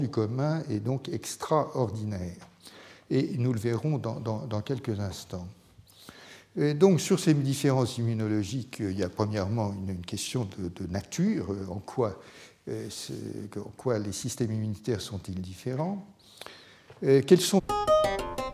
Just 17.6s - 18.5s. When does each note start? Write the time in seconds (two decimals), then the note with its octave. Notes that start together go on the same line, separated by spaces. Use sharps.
17.69 G#4
17.87 D#5
18.04 G3
18.19 F2
18.38 C4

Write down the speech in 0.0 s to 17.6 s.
du commun et donc extraordinaire. Et nous le verrons dans, quelques instants. donc sur ces différences immunologiques, il y a premièrement une, question de, nature, en quoi euh, les systèmes immunitaires sont-ils différents? Euh, Quels sont